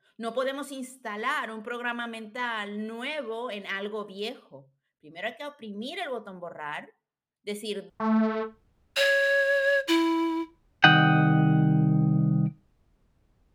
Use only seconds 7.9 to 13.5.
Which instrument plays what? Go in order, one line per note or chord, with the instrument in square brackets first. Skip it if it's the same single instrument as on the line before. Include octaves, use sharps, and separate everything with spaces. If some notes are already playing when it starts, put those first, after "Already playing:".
[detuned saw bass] A3
[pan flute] C#5
E4
[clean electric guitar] C2 D#3 D#5 F#5 G5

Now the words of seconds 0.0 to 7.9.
No podemos instalar un programa mental nuevo en algo viejo. Primero hay que oprimir el botón borrar, decir,